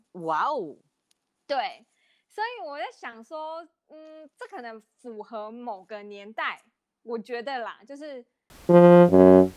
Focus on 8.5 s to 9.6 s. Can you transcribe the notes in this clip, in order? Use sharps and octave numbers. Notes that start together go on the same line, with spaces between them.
F3
F#2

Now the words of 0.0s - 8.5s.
哇哦，对，所以我在想说，嗯，这可能符合某个年代。我觉得啦，就是